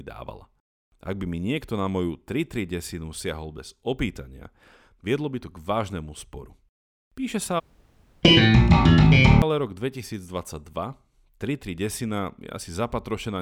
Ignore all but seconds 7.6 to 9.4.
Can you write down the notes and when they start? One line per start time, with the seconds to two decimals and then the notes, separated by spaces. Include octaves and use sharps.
8.25 E3
8.37 A2
8.54 A#1
8.71 G#1
8.85 E2
8.98 G#1
9.12 C3
9.24 D1